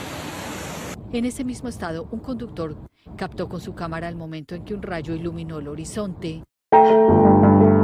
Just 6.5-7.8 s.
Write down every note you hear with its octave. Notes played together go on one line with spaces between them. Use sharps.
A3 G5 A#5
A3
G1
G2
G2
A3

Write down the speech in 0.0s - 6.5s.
En ese mismo estado, un conductor captó con su cámara el momento en que un rayo iluminó el horizonte.